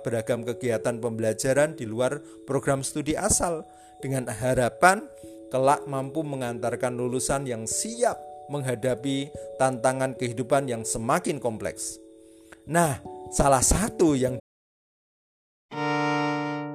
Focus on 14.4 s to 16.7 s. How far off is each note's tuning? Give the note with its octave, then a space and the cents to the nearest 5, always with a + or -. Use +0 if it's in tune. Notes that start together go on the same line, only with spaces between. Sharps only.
D3 +0 A#4 -5